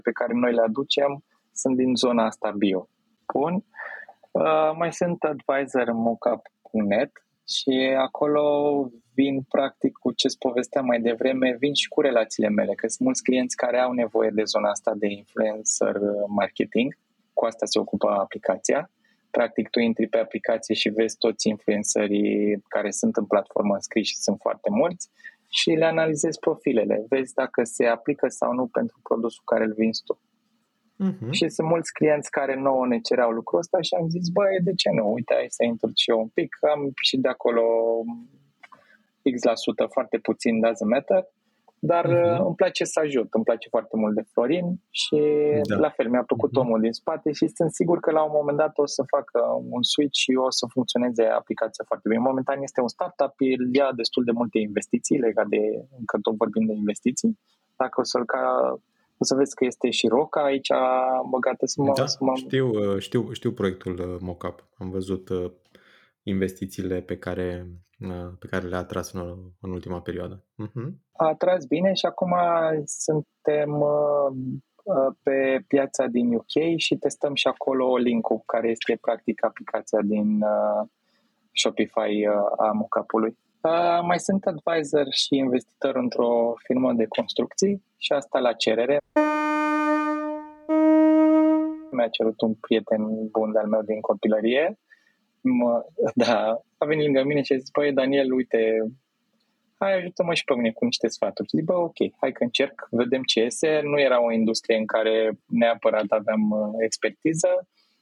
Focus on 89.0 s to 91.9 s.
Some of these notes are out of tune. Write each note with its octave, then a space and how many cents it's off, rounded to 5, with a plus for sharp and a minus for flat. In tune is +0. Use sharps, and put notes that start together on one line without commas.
D#4 -45
D#4 +10